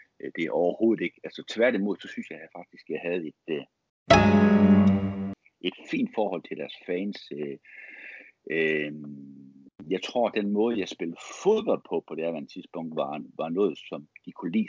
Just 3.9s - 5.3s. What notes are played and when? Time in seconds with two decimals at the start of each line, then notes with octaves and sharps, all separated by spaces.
4.11 G2 F#3 G#3 E5 G#5